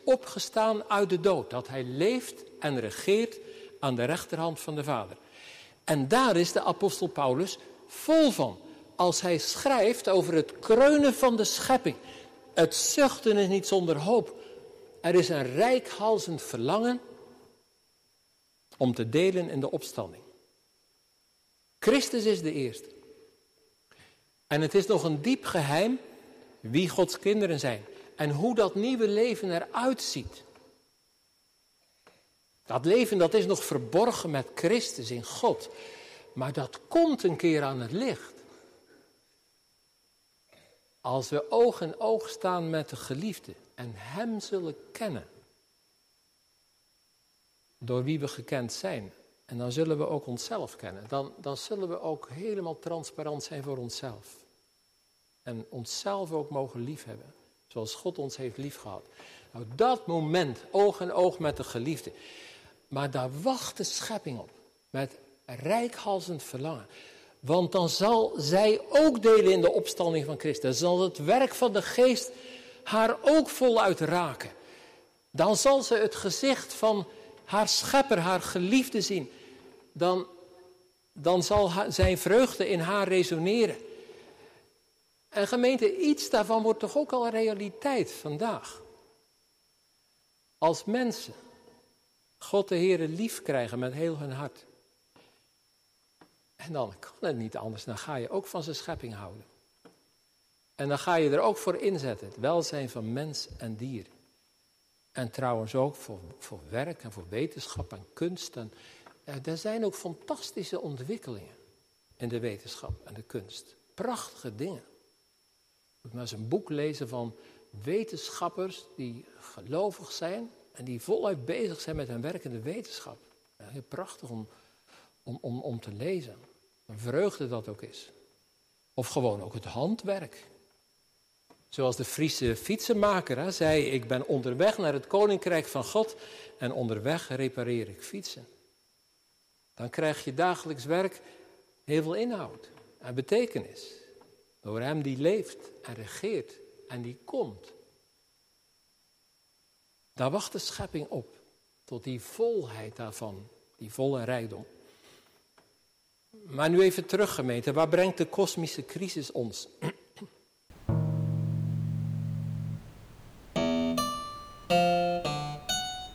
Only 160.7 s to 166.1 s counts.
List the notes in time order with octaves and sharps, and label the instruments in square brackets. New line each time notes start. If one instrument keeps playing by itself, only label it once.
[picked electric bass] A2 D#3
[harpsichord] E2
D5
F3
D3
F#5